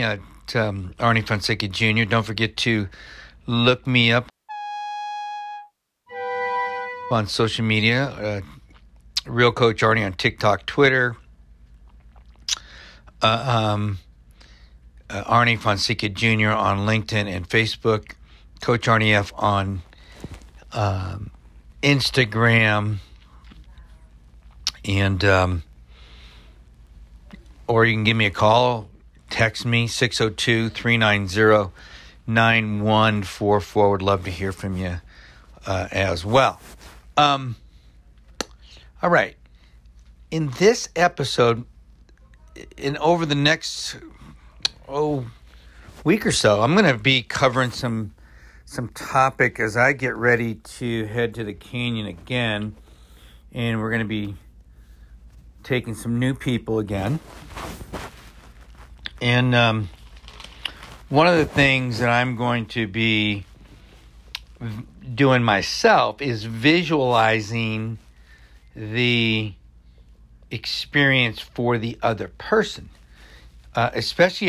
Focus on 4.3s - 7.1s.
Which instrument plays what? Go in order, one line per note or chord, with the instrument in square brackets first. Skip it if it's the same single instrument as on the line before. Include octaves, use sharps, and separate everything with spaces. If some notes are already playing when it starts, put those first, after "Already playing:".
[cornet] G#5
[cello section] B4 [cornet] G5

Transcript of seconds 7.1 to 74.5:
on social media. Uh, Real Coach Arnie on TikTok, Twitter. Uh, um, uh, Arnie Fonseca Jr. on LinkedIn and Facebook, Coach Arnie F on um, Instagram, and um, or you can give me a call, text me 602 390 9144. Would love to hear from you uh, as well. Um, all right. In this episode, in over the next oh week or so, I'm going to be covering some some topic as I get ready to head to the canyon again, and we're going to be taking some new people again. And um, one of the things that I'm going to be doing myself is visualizing the experience for the other person, uh, especially